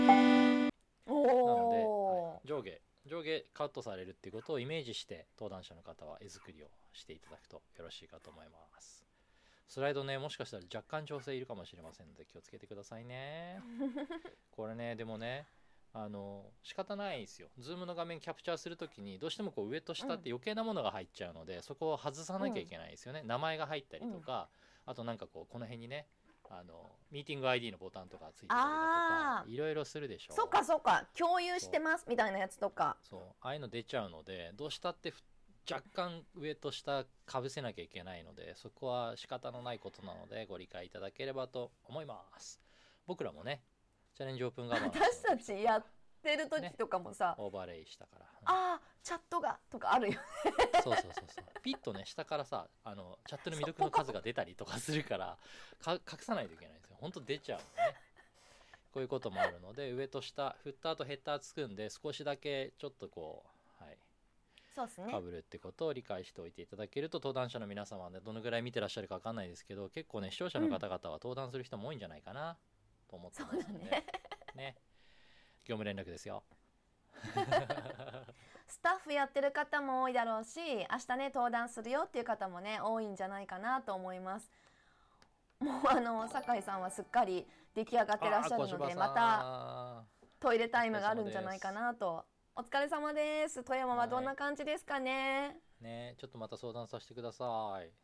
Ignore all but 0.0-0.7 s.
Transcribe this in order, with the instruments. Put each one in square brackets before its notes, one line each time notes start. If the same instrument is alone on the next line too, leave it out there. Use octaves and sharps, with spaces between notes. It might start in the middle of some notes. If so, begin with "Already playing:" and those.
Already playing: [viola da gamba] B3 D4
[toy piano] G5